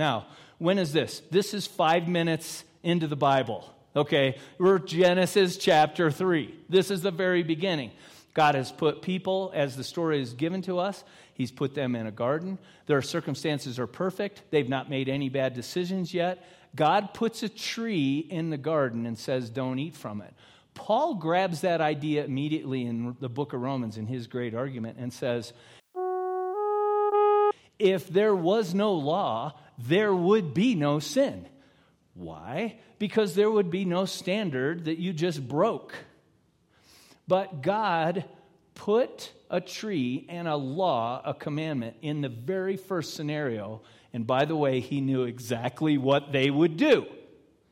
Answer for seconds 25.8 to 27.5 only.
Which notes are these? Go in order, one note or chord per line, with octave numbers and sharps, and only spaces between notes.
F#4
G#4
G#4